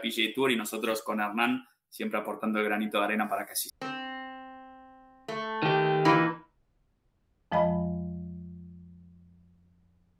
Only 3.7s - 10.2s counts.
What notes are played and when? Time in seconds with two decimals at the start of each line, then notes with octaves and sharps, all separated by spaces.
3.81 C4
5.28 A3
5.62 D#3 G4
6.05 A#2 E3 D#4
7.52 F2 F3 G#3 D#5 B5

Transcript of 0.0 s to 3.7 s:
PGA Tour y nosotros con Hernán siempre aportando el granito de arena para que así